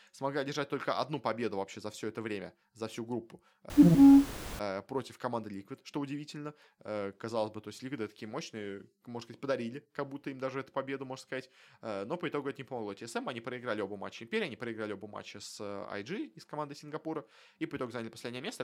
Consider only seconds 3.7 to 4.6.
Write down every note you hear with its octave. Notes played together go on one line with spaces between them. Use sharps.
D4
F3
E3
C#4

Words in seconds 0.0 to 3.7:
Смогли одержать только одну победу вообще за все это время, за всю группу